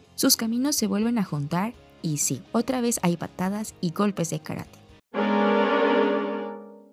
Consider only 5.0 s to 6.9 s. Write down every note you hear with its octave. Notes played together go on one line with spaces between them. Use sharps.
G#3 B3 C#4 D4 A#4 D5